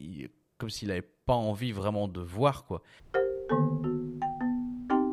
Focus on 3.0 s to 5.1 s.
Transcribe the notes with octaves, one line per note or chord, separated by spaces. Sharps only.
G4 A#4 C5 F#5
D3 D#3 A#3 B3 A4
B3 F#4
G5
B3
C4 D#4 G4 G5 C6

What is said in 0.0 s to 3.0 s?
comme s'il avait pas envie vraiment de voir quoi